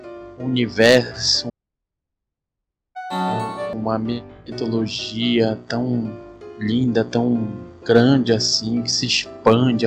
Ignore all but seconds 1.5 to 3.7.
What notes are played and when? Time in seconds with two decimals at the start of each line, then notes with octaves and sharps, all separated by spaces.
2.96 F#5
3.10 F#3 C#4 D#4 A5
3.28 A#1 A2
3.40 C#6
3.58 D5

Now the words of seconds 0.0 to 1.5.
universo,